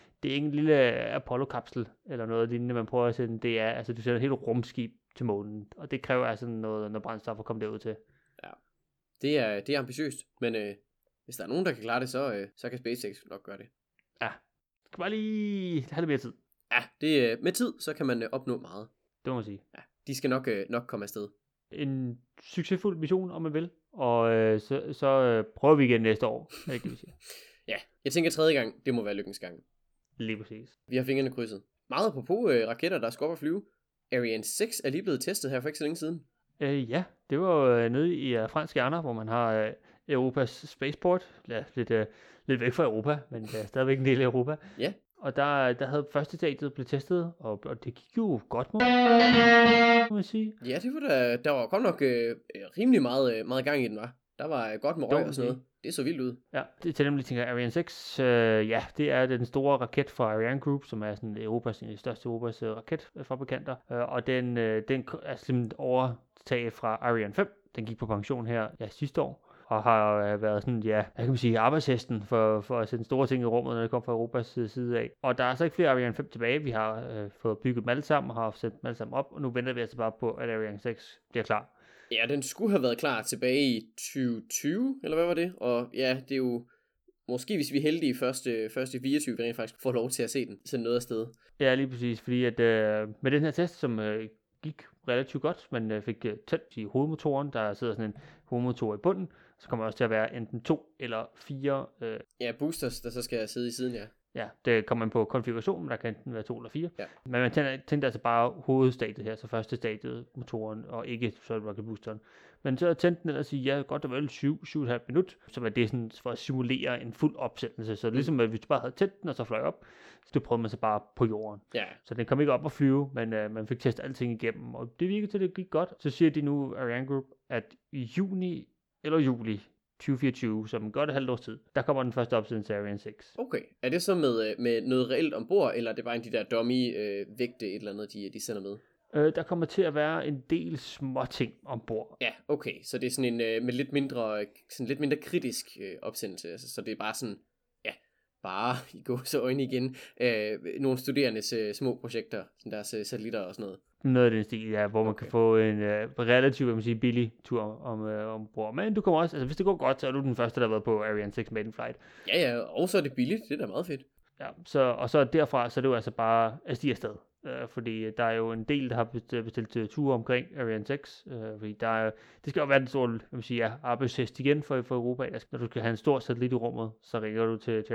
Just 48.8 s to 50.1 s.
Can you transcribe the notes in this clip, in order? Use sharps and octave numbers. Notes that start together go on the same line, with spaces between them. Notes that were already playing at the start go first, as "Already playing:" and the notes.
Already playing: B3
A#3
B3
A#3
A#3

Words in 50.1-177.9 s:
man sige. Ja, det var der, der var godt nok øh, rimelig meget, øh, meget gang i den, var. Der var godt med røg og sådan noget. Det så vildt ud. Ja, det til dem, tænker, Ariane 6, øh, ja, det er den store raket fra Ariane Group, som er sådan Europas, en af de største Europas øh, raketfabrikanter. Øh, og den, øh, den er simpelthen overtaget fra Ariane 5. Den gik på pension her ja, sidste år og har øh, været sådan, ja, hvad kan man sige, arbejdshesten for, for at sende store ting i rummet, når det kommer fra Europas side af. Og der er så ikke flere Ariane 5 tilbage. Vi har øh, fået bygget dem alle sammen og har sendt dem alle sammen op, og nu venter vi altså bare på, at Ariane 6 bliver klar. Ja, den skulle have været klar tilbage i 2020, eller hvad var det? Og ja, det er jo måske, hvis vi er heldige, første, første 24, vi rent faktisk får lov til at se den, sende noget afsted. Ja, lige præcis, fordi at øh, med den her test, som øh, gik relativt godt, man øh, fik øh, tændt i hovedmotoren, der sidder sådan en hovedmotor i bunden, så kommer også til at være enten to eller fire... Øh, ja, boosters, der så skal sidde i siden, ja. Ja, det kommer man på konfigurationen, der kan enten være to eller fire. Ja. Men man tænder, tænder altså bare hovedstadiet her, så første stadiet, motoren, og ikke så rocket boosteren. Men så tændte den ellers sige, ja, godt og vel 7-7,5 minut, så var det sådan for at simulere en fuld opsættelse. Så ligesom at hvis du bare havde tændt den, og så fløj op, så det prøvede man så bare på jorden. Ja. Så den kom ikke op og flyve, men uh, man fik testet alting igennem, og det virkede til, at det gik godt. Så siger de nu, Ariane Group, at i juni eller juli 2024, som godt et halvt års tid, der kommer den første opsiden til Ariane 6. Okay. Er det så med, øh, med noget reelt ombord, eller er det bare en de der dummy øh, vægte et eller andet, de, de sender med? Øh, der kommer til at være en del små ting ombord. Ja, okay. Så det er sådan en øh, med lidt mindre, sådan lidt mindre kritisk øh, opsendelse. Altså, så det er bare sådan, bare i gå så øjne igen, øh, nogle studerendes øh, små projekter, sådan deres øh, satellitter og sådan noget. Noget af den stil, ja, hvor man Okay. kan få en uh, relativt, hvad man sige, billig tur om, uh, ombord. Men du kommer også, altså hvis det går godt, så er du den første, der har været på Ariane 6 maiden flight. Ja, ja, og så er det billigt. Det er da meget fedt. Ja, så, og så derfra, så er det jo altså bare at stige afsted. Øh, fordi der er jo en del, der har bestilt, øh, ture omkring Ariane 6. øh, fordi der er, det skal jo være den store hvad man siger, ja, arbejdshest igen for, for Europa. Altså, når du skal have en stor satellit i rummet, så ringer du til, til